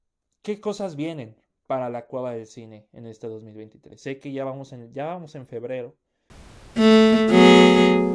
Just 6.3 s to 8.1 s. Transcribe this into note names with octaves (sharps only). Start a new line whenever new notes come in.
A3
F#3 B3 G#4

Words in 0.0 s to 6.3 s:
¿Qué cosas vienen para la cueva del cine en este 2023? Sé que ya vamos en, ya vamos en febrero,